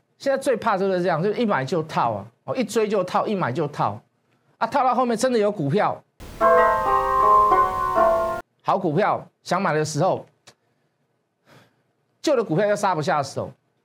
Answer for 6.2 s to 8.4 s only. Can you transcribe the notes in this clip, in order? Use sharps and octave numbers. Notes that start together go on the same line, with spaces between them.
A3 A4 B4 C5
D#5 A5 A#5
G4 C5 A#5 C#6
G#3 C#5
F#3 F#4 F#5 C6
A3 F4 A#4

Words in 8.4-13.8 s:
好股票想买的时候，旧的股票又杀不下手，